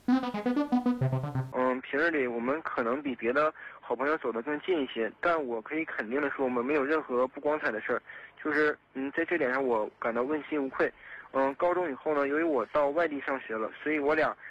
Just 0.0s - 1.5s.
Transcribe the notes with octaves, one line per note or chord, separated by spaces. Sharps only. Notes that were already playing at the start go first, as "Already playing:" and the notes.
B3
C4
B3
G#3
B3
D4
B3
B3
C3
C3
D3
C3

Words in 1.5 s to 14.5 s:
嗯，平日里我们可能比别的好朋友走得更近一些。但我可以肯定的说，我们没有任何不光彩的事儿。就是嗯，在这点上我感到问心无愧。嗯，高中以后呢，由于我到外地上学了，所以我俩